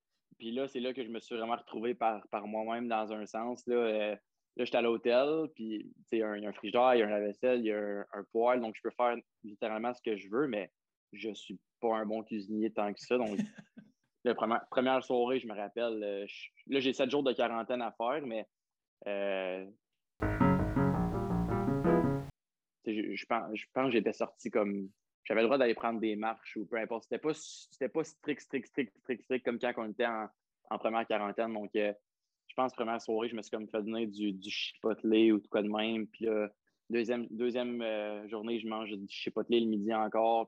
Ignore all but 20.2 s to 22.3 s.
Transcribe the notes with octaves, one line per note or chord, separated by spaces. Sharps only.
G#1
F#2 C#3
G#1
F#2 C#3
A#1
A#2 G3
A#1
A#2 G3
C#3
F3 G#3 B3 E4
C#3